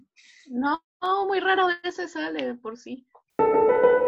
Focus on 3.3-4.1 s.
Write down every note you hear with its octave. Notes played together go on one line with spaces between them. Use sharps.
A4
A4
B4
B4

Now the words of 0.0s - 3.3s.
No, no, muy raro vez se sale de por sí.